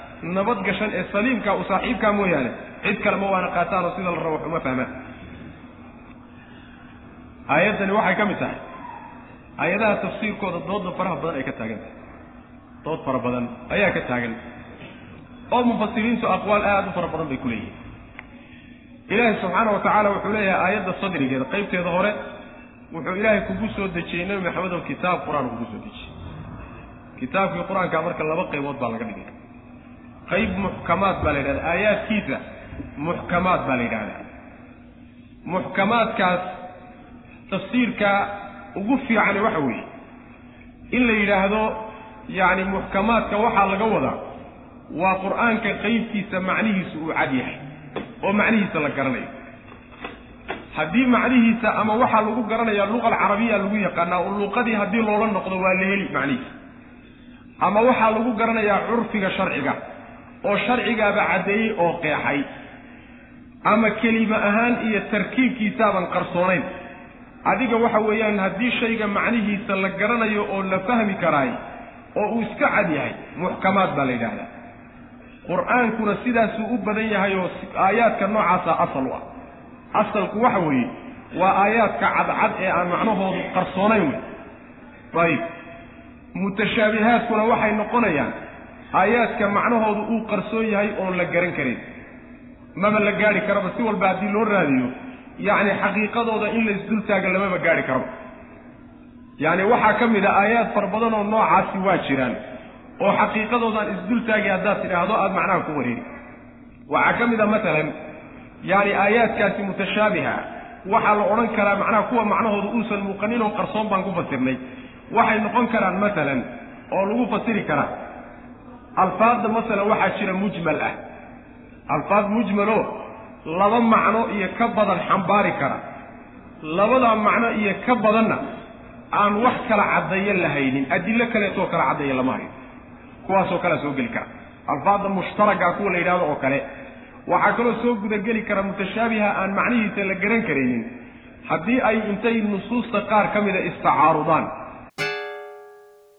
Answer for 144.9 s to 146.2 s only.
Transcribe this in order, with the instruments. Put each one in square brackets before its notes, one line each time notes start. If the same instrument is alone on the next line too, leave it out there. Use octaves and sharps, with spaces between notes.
[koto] G#4 D5 F5 F#5 A5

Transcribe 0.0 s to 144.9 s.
nabadgashan ee saliimka u saaxiibkaa mooyaane cid kale ma waana qaataanoo sida la rabo wax uma fahmaan. Aayaddani waxay ka mid tahay aayadaha tafsiirkooda dooda faraha badan ay ka taagan tahay. Dood fara badan ayaa ka taagan. Oo mufasiriintu aqwaal aad u fara badan bay ku leeyihiin. Ilaahay subxaana wa tacaala wuxuu leeyahay aayadda sadrigeeda qaybteeda hore wuxuu ilaahay kugu soo dejiyey nebi maxamedow kitaab qur'aan kugu soo dejiyey. Kitaabkii qur'aanka marka laba qaybood baa laga dhigay. Qayb muxkamaad baa la yidhahda aayaadkiisa muxkamaad baa la yidhahdaa. Muxkamaadkaas tafsiirka ugu fiicani waxa weeye in la yidhaahdo yacni muxkamaadka waxaa laga wadaa waa qur'aanka qeybtiisa macnihiisu uu cad yahay oo macnihiisa la garanayo. Haddii macnihiisa ama waxaa lagu garanaya luqa alcarabiya lagu yaqaanaa oo luqadii haddii loola noqdo waa la heli macnihiisa. Ama waxaa lagu garanayaa curfiga sharciga oo sharcigaaba caddeeyey oo qeexay. Ama kelime ahaan iyo tarkiibkiisaaban qarsoonayn adiga waxa weeyaan haddii shayga macnihiisa la garanayo oo la fahmi karaay oo uu iska cad yahay muxkamaad baa la yidhaahdaa. Qur'aankuna sidaasuu u badan yahay oo aayaadka noocaasa asal u ah. Asalku waxa weeye waa aayaadka cadcad ee aan macnahoodu qarsoonayn wey ayib. Mutashaabihaadkuna waxay noqonayaan aayaadka macnahoodu uu qarsoon yahay oon la garan karin. Maba la gaari karaba si walba haddii loo raadiyo yacni xaqiiqadooda in la isdultaaga lamaba gaari karaba yacni waxaa ka mid a aayaad fara badan oo noocaasi waa jiraan oo xaqiiqadoodaan isdultaagi haddaad tidhaahdo aada macnaha ku wareeri waxaa ka mid a matalan yacni aayaadkaasi mutashaabiha waxaa la odhan karaa macnaha kuwa macnahooda uusan muuqanin oo qarsoon baan ku fasirnay. Waxay noqon karaan masalan oo lagu fasiri karaa alfaadda masalan waxaa jira mujmal ah. Alfaad mujmaloo laba macno iyo ka badan xambaari kara. Labadaa macno iyo ka badanna aan wax kala caddeeyo lahaynin adillo kaleetoo kala caddeeya lama hayo. Kuwaasoo kalea soo geli kara. Alfaadda mushtaraga kuwa la yidhahdo oo kale waxaa kaloo soo gudageli kara mutashaabiha aan macnihiisa la garan karaynin. Haddii ay intay nusuusta qaar ka mida istacaarudaan